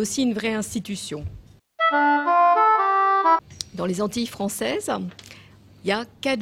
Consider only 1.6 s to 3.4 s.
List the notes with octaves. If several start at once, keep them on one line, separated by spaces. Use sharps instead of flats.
E5
D4
F4
A4
G4
E4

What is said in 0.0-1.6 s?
aussi une vraie institution.